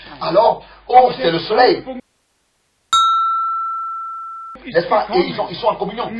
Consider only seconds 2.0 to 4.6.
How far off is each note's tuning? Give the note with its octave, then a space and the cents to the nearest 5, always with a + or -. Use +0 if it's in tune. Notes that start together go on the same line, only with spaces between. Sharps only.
E6 +25